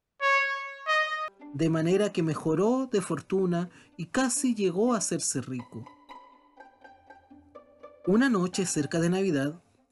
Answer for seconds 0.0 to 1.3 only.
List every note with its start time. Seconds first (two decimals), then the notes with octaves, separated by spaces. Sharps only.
0.22 C#5
0.88 D#5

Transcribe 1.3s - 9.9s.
de manera que mejoró de fortuna y casi llegó a hacerse rico. Una noche cerca de Navidad,